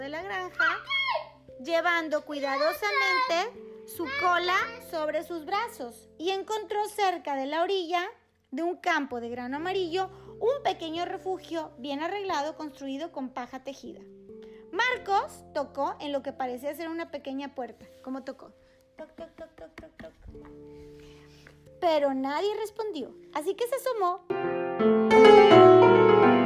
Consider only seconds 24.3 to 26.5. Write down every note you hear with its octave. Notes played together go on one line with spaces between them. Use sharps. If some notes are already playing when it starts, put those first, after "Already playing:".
Already playing: C3 F4 G4
F3
A3
C4 A4
G#4
G4
A#2 E4 F#4
G3 A#4
A4
G#4
B3 F4 G4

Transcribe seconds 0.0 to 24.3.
de la granja, llevando cuidadosamente su cola sobre sus brazos y encontró cerca de la orilla de un campo de grano amarillo un pequeño refugio bien arreglado construido con paja tejida. Marcos tocó en lo que parecía ser una pequeña puerta. ¿Cómo tocó? Toc, toc, toc, toc, toc, toc. Pero nadie respondió, así que se asomó